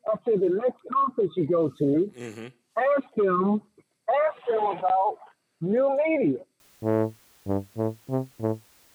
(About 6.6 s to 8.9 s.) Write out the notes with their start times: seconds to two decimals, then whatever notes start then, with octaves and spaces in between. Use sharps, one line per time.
6.84 A2
7.47 G2
7.77 A2
8.09 C3
8.40 A2